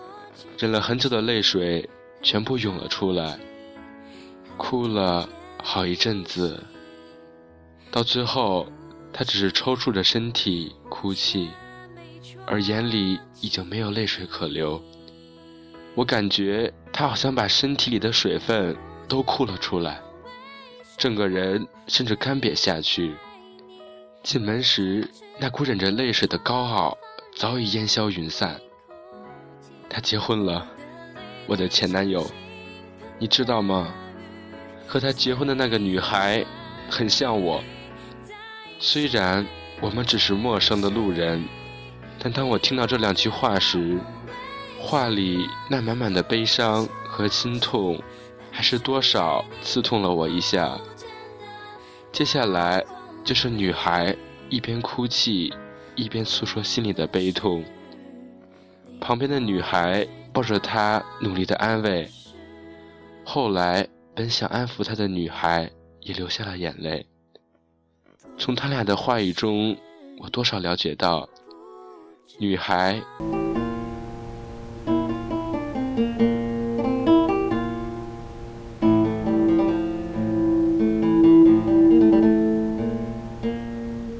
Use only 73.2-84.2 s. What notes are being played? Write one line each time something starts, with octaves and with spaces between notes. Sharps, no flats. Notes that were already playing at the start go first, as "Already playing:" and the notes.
Already playing: A2 E3
G4
A#2 F4
A#2 E4
F4
E4
D4
C4
A#3
A#2 A#3
D4
C4
E4
G4
A#2 F4
A2 E3 E4
A3
G3
F3
G3
F3
A2 E3
A3
E3
E3
A2 E3 F3
G3
A#3
A3
G3
A3
A#2
A#3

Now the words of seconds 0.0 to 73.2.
忍了很久的泪水全部涌了出来，哭了好一阵子。到最后，他只是抽搐着身体哭泣，而眼里已经没有泪水可流。我感觉他好像把身体里的水分都哭了出来，整个人甚至干瘪下去。进门时，那股忍着泪水的高傲早已烟消云散。他结婚了，我的前男友，你知道吗？和他结婚的那个女孩很像我。虽然我们只是陌生的路人，但当我听到这两句话时，话里那满满的悲伤和心痛，还是多少刺痛了我一下。接下来。就是女孩一边哭泣，一边诉说心里的悲痛。旁边的女孩抱着她，努力的安慰。后来，本想安抚她的女孩也流下了眼泪。从他俩的话语中，我多少了解到，女孩